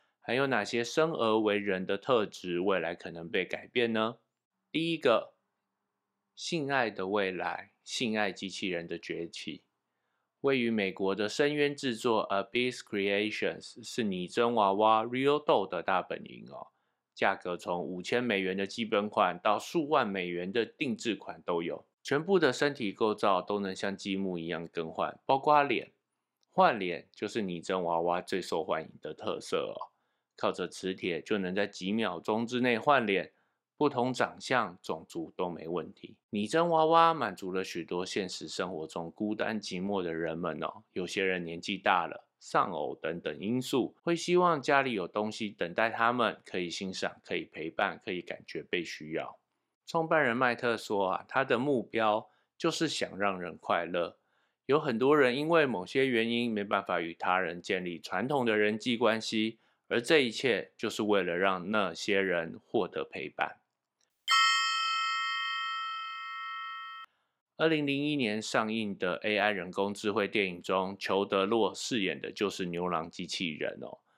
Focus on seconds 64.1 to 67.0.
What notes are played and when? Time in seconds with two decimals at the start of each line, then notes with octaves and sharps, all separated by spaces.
64.28 C#6 E6 A#6 C7 G7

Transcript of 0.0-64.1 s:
还有哪些生而为人的特质，未来可能被改变呢？第一个，性爱的未来，性爱机器人的崛起。位于美国的深渊制作 Abyss Creations 是拟真娃娃 Real Doll 的大本营哦，价格从五千美元的基本款到数万美元的定制款都有，全部的身体构造都能像积木一样更换，包括脸。换脸就是拟真娃娃最受欢迎的特色哦，靠着磁铁就能在几秒钟之内换脸。不同长相、种族都没问题。拟真娃娃满足了许多现实生活中孤单寂寞的人们哦。有些人年纪大了、丧偶等等因素，会希望家里有东西等待他们，可以欣赏、可以陪伴、可以感觉被需要。创办人麦特说啊，他的目标就是想让人快乐。有很多人因为某些原因没办法与他人建立传统的人际关系，而这一切就是为了让那些人获得陪伴。